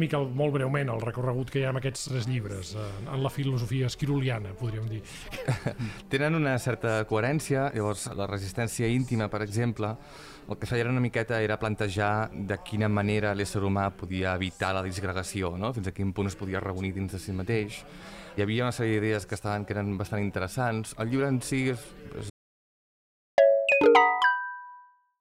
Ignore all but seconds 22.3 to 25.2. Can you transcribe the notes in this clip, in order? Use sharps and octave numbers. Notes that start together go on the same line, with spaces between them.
C#5 E5
C#5 D#7
D4 G#4 A#4
F#5 A#5 B5 D#6 B6
B5 G6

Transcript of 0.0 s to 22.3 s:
mica, molt breument, el recorregut que hi ha en aquests tres llibres, eh, en la filosofia esquiroliana, podríem dir? Tenen una certa coherència, llavors la resistència íntima, per exemple, el que feia una miqueta era plantejar de quina manera l'ésser humà podia evitar la disgregació, no? fins a quin punt es podia reunir dins de si mateix. Hi havia una sèrie d'idees que, estaven, que eren bastant interessants. El llibre en si es, es